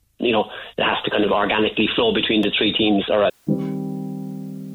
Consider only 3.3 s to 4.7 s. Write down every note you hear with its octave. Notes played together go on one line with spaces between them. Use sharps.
D#3 G3 C4